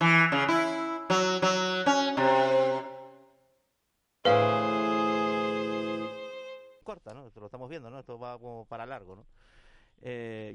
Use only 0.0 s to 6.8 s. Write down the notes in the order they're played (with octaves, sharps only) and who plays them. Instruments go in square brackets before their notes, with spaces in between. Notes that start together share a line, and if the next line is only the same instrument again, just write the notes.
[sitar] E3
C#3
E4
F#3
F#3
C#4
C3
[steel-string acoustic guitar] D2 A2 E3 [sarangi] G#4 [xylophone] B4 F5 [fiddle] C5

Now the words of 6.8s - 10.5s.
corta, ¿no? Esto lo estamos viendo, ¿no? Esto va como para largo, ¿no? Eh,